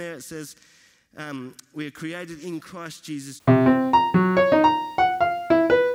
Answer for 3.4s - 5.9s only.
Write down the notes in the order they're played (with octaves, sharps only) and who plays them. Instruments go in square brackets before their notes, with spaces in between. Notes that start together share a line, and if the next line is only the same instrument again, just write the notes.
[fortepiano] C3
C4
A#5
F#3
C#5
D#4
A#5
F#5
F5
E4
B4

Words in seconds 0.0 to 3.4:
there, it says, um, we are created in Christ Jesus